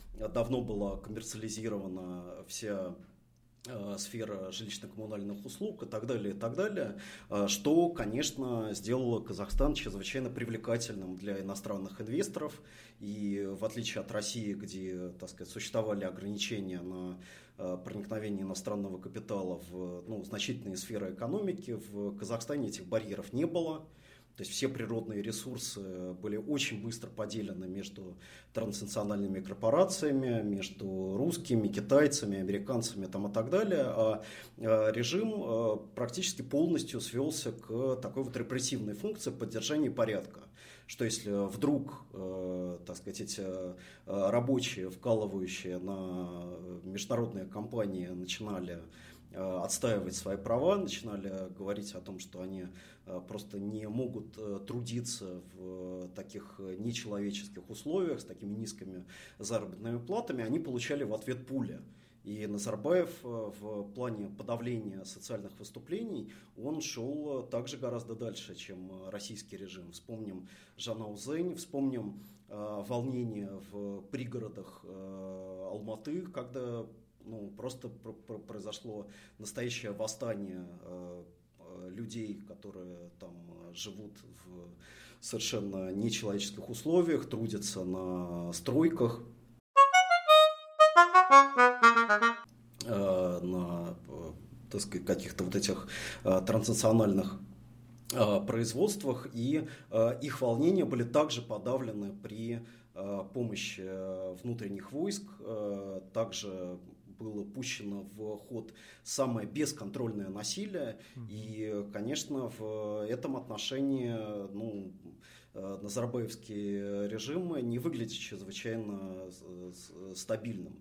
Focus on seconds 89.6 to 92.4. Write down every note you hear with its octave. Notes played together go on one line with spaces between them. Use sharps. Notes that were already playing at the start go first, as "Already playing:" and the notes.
C#5
F#5
F5
D#5
D#5
F4
F#4
C#4
B3
A#3
A#3
G#3
A#3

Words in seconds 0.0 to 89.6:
давно была коммерциализирована вся сфера жилищно-коммунальных услуг и так далее, и так далее, э, что, конечно, сделало Казахстан чрезвычайно привлекательным для иностранных инвесторов. И в отличие от России, где, так сказать, существовали ограничения на э, проникновение иностранного капитала в ну, значительные сферы экономики, в Казахстане этих барьеров не было. То есть все природные ресурсы были очень быстро поделены между транснациональными корпорациями, между русскими, китайцами, американцами там, и так далее. А, а режим а, практически полностью свелся к такой вот репрессивной функции поддержания порядка. Что если вдруг, так сказать, эти рабочие, вкалывающие на международные компании начинали Э, отстаивать свои права, начинали говорить о том, что они э, просто не могут э, трудиться в таких нечеловеческих условиях, с такими низкими заработными платами, они получали в ответ пули. И Назарбаев в плане подавления социальных выступлений, он шел также гораздо дальше, чем российский режим. Вспомним Жана Узень, вспомним волнение в пригородах Алматы, когда ну, просто произошло настоящее восстание э, э, людей, которые там живут в совершенно нечеловеческих условиях, трудятся на стройках,